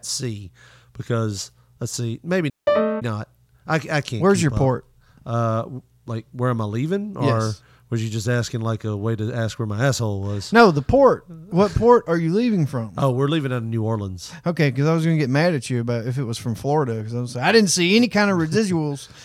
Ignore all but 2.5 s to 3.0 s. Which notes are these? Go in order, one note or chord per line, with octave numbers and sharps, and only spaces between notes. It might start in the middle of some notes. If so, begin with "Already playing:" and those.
D5
A3 D#5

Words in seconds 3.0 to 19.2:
not. I, I can't. Where's your up. port? Uh, like where am I leaving, or Yes. was you just asking like a way to ask where my asshole was? No, the port. What port are you leaving from? Oh, we're leaving out of New Orleans. Okay, because I was going to get mad at you about if it was from Florida because I was I didn't see any kind of residuals